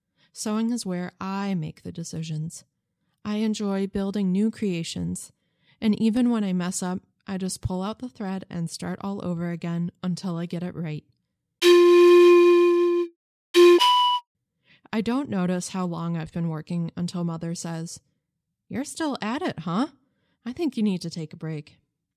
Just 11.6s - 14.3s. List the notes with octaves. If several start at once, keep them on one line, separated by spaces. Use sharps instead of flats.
F4
F4
B5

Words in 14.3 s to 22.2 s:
I don't notice how long I've been working until Mother says, You're still at it, huh? I think you need to take a break.